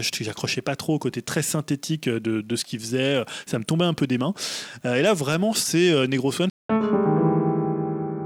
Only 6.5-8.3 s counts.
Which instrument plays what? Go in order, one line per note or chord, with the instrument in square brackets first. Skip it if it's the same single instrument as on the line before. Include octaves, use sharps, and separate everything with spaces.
[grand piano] A3
G#3
G3
D#3
E3